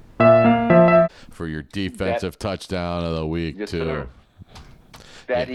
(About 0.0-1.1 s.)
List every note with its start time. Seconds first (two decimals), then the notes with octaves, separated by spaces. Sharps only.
0.20 A#2 E5
0.44 A#3 F5
0.70 F3 E5
0.88 E5